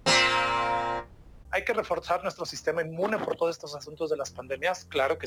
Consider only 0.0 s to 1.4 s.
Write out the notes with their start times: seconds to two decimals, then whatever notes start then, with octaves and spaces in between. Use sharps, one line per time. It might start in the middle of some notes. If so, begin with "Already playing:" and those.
0.06 A#2 A#3 C4